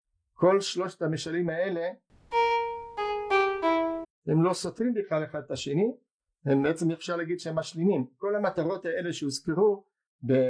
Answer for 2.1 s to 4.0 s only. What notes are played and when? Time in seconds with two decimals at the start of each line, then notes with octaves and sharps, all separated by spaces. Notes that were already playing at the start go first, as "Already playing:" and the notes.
2.33 A#4
2.98 G#4
3.31 G4
3.63 E4